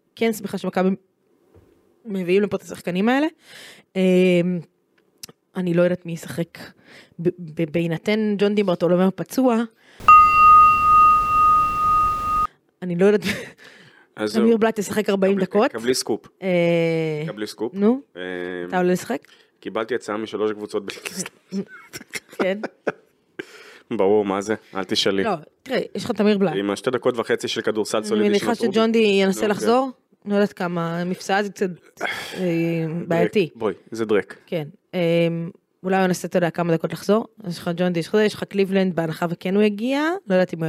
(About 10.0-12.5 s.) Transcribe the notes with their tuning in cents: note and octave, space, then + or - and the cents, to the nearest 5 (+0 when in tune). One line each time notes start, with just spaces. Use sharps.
D#6 -10